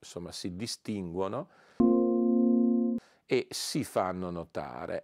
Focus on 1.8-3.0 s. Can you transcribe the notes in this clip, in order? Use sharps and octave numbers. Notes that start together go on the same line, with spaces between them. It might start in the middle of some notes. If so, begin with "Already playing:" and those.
Already playing: A#3 C4 F4 C5 F5 C6